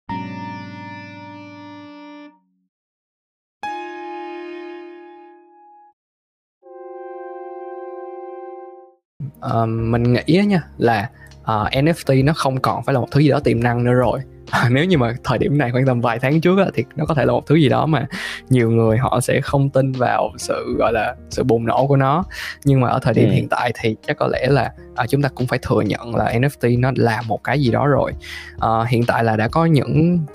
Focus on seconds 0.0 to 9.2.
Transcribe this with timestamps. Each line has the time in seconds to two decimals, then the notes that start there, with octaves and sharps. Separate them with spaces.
0.09 G#2 B2 F#3 C#4 D4 A#5
3.63 D#4 F4 G#5
6.65 F4 F#4 C5 G5